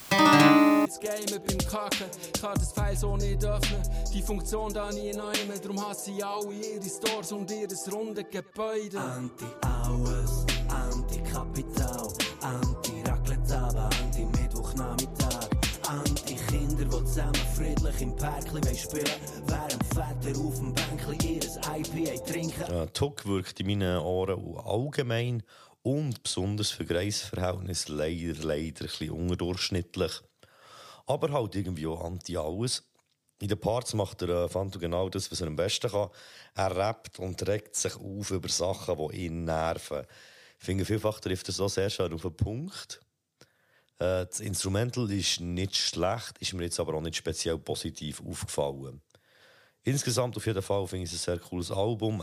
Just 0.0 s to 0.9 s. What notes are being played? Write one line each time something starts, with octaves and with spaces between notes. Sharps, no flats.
G3
D#4
D4
D3
G#3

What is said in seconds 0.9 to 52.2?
jetzt gamen beim Kacken. Ich kann das File so nicht öffnen, die Funktion da nie neu mehr. Darum hasse ich alle ihre Stores und ihr runde Gebäude. Anti-Alles. Anti-Kapital, Anti-Raclette-Abend, Anti-Mittwochnachmittag, Anti-Kinder, die zusammen friedlich im Parkli spielen während Väter auf dem Bänkli ihres IPA trinken. Ja, Tuck wirkt in meinen Ohren allgemein und besonders für Kreisverhältnisse leider, leider ein bisschen unterdurchschnittlich. Aber halt irgendwie auch anti-alles. In den Parts macht der äh, Fanto genau das, was er am besten kann. Er rappt und regt sich auf über Sachen, die ihn nerven. Ich finde, vielfach trifft er so sehr schön auf den Punkt. Äh, das Instrumental ist nicht schlecht, ist mir jetzt aber auch nicht speziell positiv aufgefallen. Insgesamt auf jeden Fall finde ich es ein sehr cooles Album.